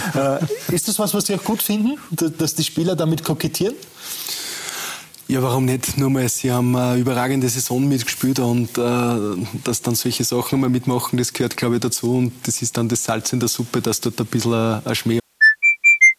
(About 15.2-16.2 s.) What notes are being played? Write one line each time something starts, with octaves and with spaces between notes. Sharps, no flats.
A6
D7
D7
C7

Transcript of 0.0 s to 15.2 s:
Äh, ist das was, was Sie auch gut finden, dass die Spieler damit kokettieren? Ja, warum nicht? Nur mal, sie haben eine überragende Saison mitgespielt und äh, dass dann solche Sachen mal mitmachen, das gehört, glaube ich, dazu. Und das ist dann das Salz in der Suppe, dass dort ein bisschen ein Schmäh